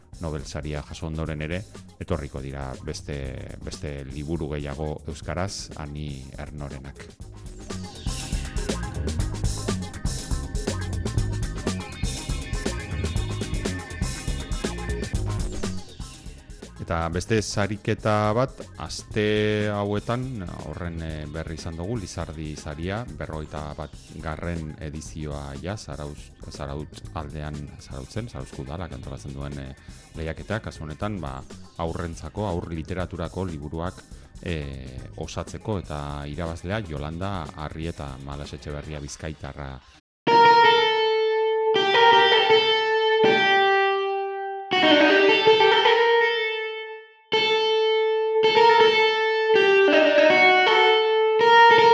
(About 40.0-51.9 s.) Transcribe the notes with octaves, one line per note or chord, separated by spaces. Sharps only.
A#4
A#4
A4
G4
A#4
G4
A4
A4
G4
F#4
D#4
D4
D#4
G4
A4
A4
G4
A4
A#4
A4
A4
A4
A#4
A4
A4
G4
D4
D#4
D4
D#4
F#4
A4
A#4
A4
A#4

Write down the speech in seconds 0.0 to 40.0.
Nobel saria jaso ondoren ere etorriko dira beste, beste liburu gehiago euskaraz ani ernorenak. Eta beste sariketa bat, aste hauetan, horren eh, berri izan dugu, Lizardi Zaria, berroita bat garren edizioa ja, zarauz, zaraut aldean zarautzen, zarauzku dala, kantolatzen duen e, lehiaketak, kasu honetan, ba, aurrentzako, aur literaturako liburuak e, osatzeko eta irabazlea Jolanda Arrieta Malasetxe Berria Bizkaitarra